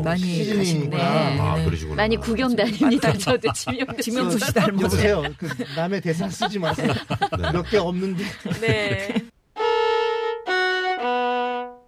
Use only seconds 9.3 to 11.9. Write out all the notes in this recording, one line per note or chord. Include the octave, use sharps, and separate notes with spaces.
A4 A#4
F#4 F#5
B3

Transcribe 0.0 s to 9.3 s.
음, 많이 시즌이니까. 가시네. 아, 그러시구나. 많이 구경 다닙니다. 저도 지명도 씨. 닮았어요. 여보세요. 그 남의 대사 쓰지 마세요. 몇개 없는데. 네.